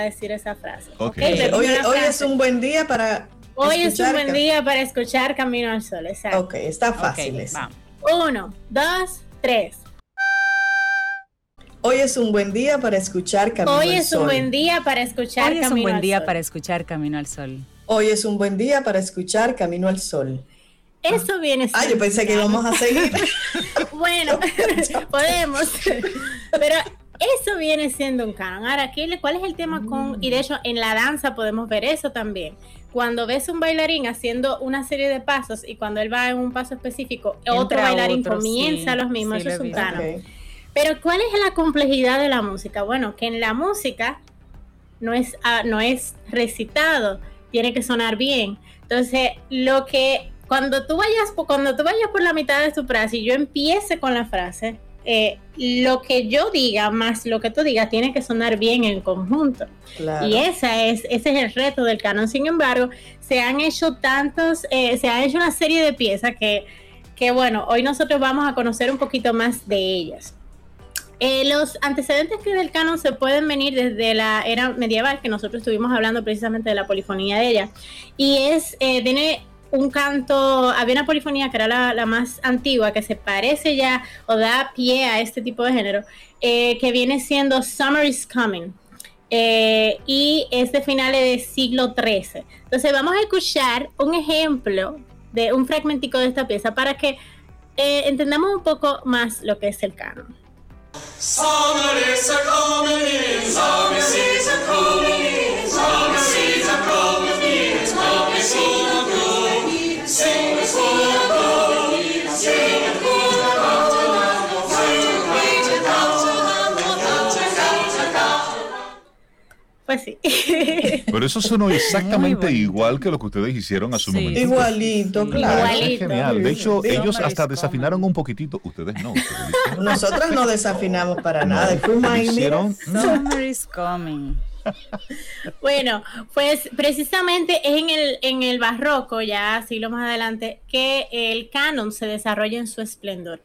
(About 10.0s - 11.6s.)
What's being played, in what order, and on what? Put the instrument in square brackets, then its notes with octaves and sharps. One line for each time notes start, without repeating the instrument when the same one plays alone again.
[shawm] G5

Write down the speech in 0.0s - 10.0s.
a decir esa frase. Ok. ¿ok? Termino hoy, hoy es un buen día para. Hoy es un escuchar buen día para escuchar Camino al Sol, exacto. Ok, está fácil. Uno, dos, tres.